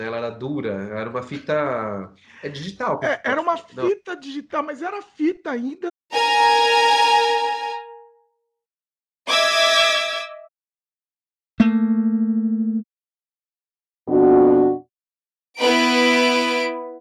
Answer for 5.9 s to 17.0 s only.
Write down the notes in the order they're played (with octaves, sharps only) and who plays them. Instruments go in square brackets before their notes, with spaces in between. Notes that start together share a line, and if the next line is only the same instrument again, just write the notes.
[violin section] A#4 G#5 A#5
D#5 E5 D6 E6 G#6
[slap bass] A3 A#3
[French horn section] F2 B2 D4 F#4
[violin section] B3 E4 B4 D7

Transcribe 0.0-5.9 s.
Ela era dura, era uma fita é digital. É, era uma fita não. digital, mas era fita ainda.